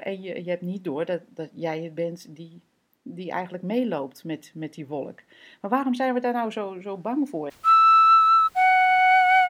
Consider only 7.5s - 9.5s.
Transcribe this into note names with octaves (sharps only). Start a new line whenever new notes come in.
E6
F#5